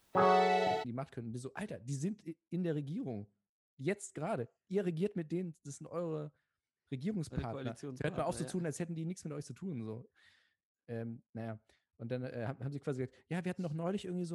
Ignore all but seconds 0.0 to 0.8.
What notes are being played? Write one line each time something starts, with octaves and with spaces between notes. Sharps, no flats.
F#3 G#4 A4 E5 F#5